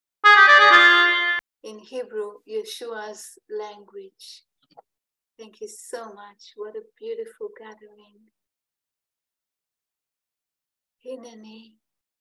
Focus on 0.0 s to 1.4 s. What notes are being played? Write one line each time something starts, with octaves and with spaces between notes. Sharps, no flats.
G#4
G4
D5
G#4
F4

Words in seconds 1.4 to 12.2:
in Hebrew Yeshua's language. Thank you so much. What a beautiful gathering. הנני